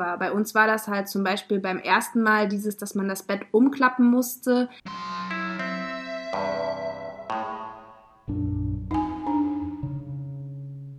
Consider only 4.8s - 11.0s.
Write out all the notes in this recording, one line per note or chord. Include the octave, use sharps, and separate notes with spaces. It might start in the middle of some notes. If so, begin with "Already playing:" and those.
F#3 C6
E4
C4 E5
E2 G2 C3
A2 G#3
A#1 F#2 D4
F2 D#4 G#5
D4
C#3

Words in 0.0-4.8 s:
war. Bei uns war das halt zum Beispiel beim ersten Mal dieses, dass man das Bett umklappen musste.